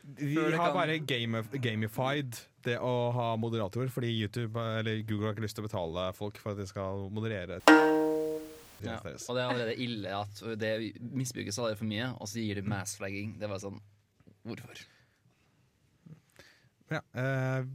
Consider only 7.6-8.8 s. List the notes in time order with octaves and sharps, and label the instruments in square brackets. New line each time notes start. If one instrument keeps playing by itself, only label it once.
[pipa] D#3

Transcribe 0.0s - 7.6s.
De har bare gamif gamified det å ha moderator, fordi YouTube eller Google har ikke lyst til å betale folk for at de skal moderere